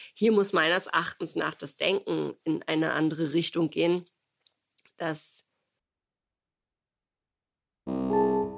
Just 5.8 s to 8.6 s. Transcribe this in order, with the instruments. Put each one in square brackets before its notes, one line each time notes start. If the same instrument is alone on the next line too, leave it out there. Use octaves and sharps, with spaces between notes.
[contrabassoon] C2
[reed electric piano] G#4 A5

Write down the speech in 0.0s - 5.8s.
Hier muss meines Erachtens nach das Denken in eine andere Richtung gehen, dass